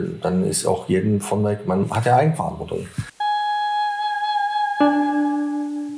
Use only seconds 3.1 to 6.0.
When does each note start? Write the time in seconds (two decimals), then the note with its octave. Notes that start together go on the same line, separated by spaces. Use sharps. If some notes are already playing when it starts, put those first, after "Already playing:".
3.21 G#5
4.81 D4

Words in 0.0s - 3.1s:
dann ist auch jedem von weg, man hat ja Eigenverantwortung.